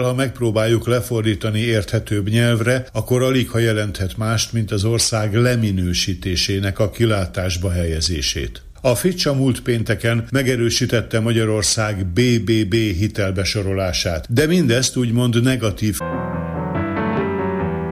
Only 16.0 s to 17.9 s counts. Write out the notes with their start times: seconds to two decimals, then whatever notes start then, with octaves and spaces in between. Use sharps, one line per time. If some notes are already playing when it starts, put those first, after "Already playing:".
Already playing: E2 C5
16.12 B2 F#3
16.33 E2
16.54 D3 F#3
16.75 G2 E4
16.96 D3 F#3 A3
17.13 A3
17.17 F#2 G3
17.38 F#3
17.59 E2